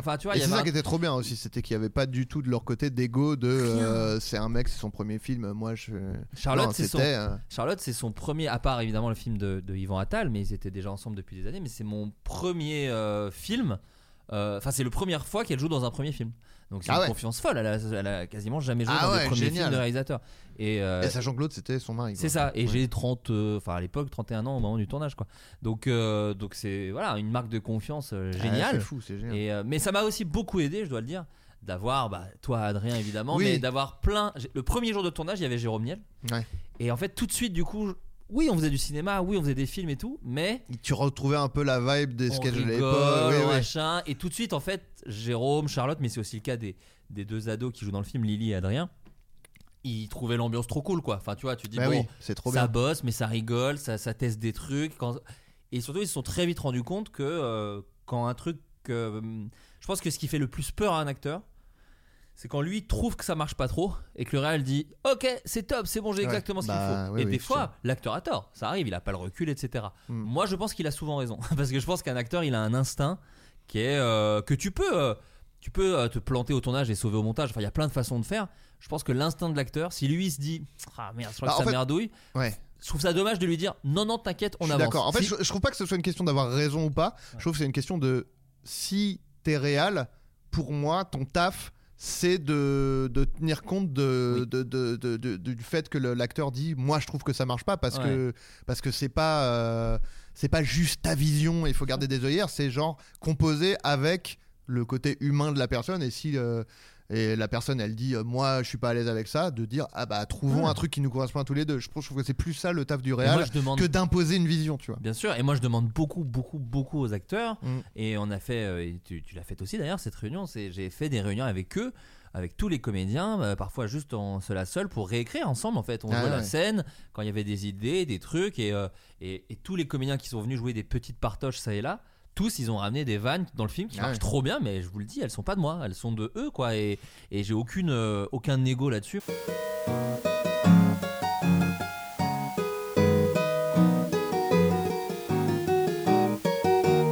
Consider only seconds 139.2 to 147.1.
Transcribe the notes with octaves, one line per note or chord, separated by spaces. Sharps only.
A#4 C#5
B4 D#5
B2 A#3 D#4
B4 D#5
B4 D#5
G#2 F3 G#3 C#4 C#5 F5
C#5 F5
F#5 A#5
F#2 C#3 F3 F5 G#5
F5 G#5
F5 G#5
C#3 G#3 C#4 F#5 A#5
G#4 B4
F#2 D#3 G#3 G#4 B4
B4 D#5
A#2 F3 B3 D#4
G#4 B4
F#4 A#4
F#2 F3 B3 G#4 B4
F#4 A#4
G#4
F#4 A#4
F4 G#4
G#2 D#3 A#3 C#4 F#4
F4
F#4
F4 G#4
A#2 G#3 D#4 F#4 A#4
A#4 C#5
F#4 A#4
D#2 D#3 A#3 F#4 A#4